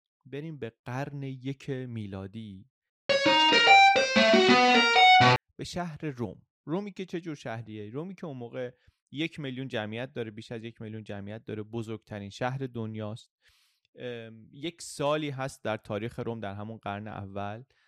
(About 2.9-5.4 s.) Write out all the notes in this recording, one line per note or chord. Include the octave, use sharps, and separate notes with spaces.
C#5
D#4
A#4
G5
C5
A3
F#4
B3
A#4
F#5
B2